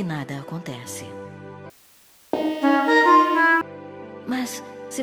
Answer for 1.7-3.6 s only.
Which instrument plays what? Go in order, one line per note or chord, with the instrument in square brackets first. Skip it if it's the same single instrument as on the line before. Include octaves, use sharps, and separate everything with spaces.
[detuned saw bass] D#4
[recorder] C#4
A#4
F4
E4